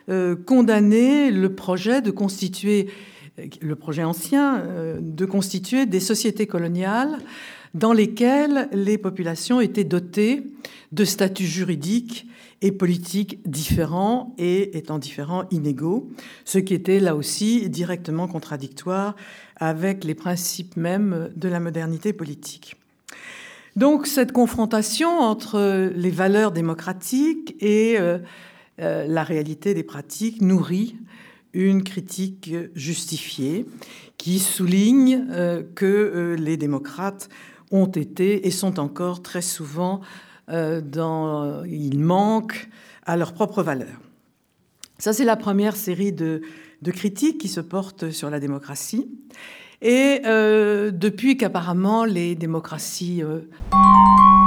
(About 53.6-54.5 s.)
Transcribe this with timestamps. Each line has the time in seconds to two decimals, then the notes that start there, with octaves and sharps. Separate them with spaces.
53.72 G3 C#6
53.84 C6
53.94 A#5
54.06 C6
54.18 G3 C#6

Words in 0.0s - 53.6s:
condamner le projet de constituer, le projet ancien, de constituer des sociétés coloniales dans lesquelles les populations étaient dotées de statuts juridiques et politiques différents et étant différents inégaux, ce qui était là aussi directement contradictoire avec les principes mêmes de la modernité politique. Donc cette confrontation entre les valeurs démocratiques et euh, euh, la réalité des pratiques nourrit une critique justifiée qui souligne euh, que les démocrates ont été et sont encore très souvent dans ils manquent à leurs propres valeurs. Ça c'est la première série de, de critiques qui se portent sur la démocratie. Et euh, depuis qu'apparemment les démocraties euh,